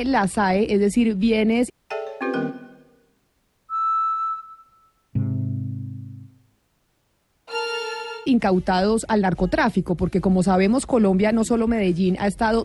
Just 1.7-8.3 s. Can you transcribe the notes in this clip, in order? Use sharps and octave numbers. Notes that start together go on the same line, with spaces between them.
G#4 A4 D5 E5 G5 A5
C#5
C4 C#4 F4 G4 B4 C5
D#3 G3 B3 A#4 G5
E6
G#2 C3
A4 A#4 A5 F6